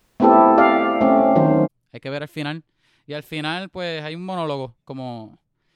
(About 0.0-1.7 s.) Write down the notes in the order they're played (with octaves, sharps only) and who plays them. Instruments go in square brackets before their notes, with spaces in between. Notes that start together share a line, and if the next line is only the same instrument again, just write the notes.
[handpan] A3 B3 C4 E4 G4 A4
G4 D5 F5
A3 C4 C#4
D#3 F#3 C5